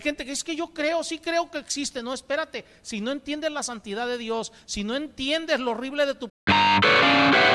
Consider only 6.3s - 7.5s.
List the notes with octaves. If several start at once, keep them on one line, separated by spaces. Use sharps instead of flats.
G2 G#4 A#5
A4 B4 C#5 D5
C#4 D4 D5 F5
G4 B4 C#5 E5 F#5 G5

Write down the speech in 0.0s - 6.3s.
gente que dice que yo creo, sí creo que existe. No, espérate, si no entiendes la santidad de Dios, si no entiendes lo horrible de tu